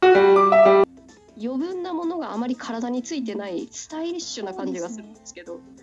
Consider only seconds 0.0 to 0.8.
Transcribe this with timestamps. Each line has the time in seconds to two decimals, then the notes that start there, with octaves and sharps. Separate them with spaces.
0.02 F#4
0.15 G3
0.36 D6
0.52 E5
0.65 G3